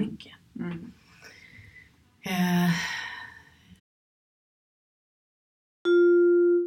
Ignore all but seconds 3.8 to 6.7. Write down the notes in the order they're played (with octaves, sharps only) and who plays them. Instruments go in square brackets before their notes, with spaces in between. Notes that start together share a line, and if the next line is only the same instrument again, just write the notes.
[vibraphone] F4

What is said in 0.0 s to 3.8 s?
mycket. Mm. Eh,